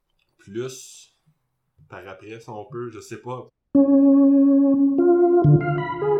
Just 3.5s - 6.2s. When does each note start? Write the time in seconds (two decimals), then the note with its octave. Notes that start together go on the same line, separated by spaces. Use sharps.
3.75 C#4
4.98 F4
5.44 D3
5.61 F5
5.78 B5
6.02 G#4